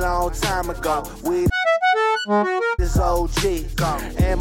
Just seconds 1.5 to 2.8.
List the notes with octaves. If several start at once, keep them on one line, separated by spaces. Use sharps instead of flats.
F#5
E5
F#5
A4
F#6
G#3
F#4
A#4